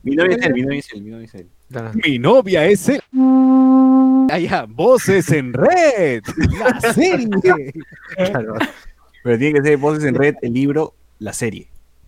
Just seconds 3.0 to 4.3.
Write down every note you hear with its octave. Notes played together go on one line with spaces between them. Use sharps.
C4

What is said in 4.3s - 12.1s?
Allá, voces en red. La serie. Claro. Pero tiene que ser Voces en red, el libro, la serie.